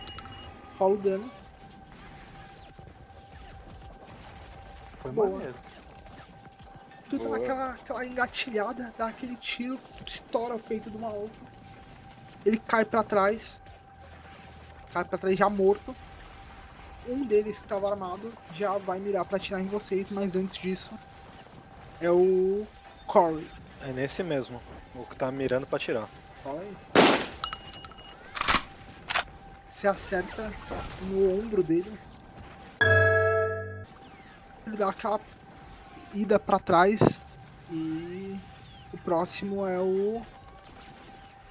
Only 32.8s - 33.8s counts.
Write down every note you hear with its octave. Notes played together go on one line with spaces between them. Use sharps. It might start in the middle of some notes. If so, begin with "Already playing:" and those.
G2 B3 A4 E5 G#6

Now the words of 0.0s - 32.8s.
Rola o dano. foi Boa. maneiro. Tu dá Boa. aquela, aquela engatilhada, dá aquele tiro, estoura o peito do maluco. Ele cai pra trás. Cai pra trás já morto. Um deles que tava armado já vai mirar pra atirar em vocês, mas antes disso é o Corey. É nesse mesmo. O que tá mirando pra tirar. Fala aí. Você acerta no ombro dele.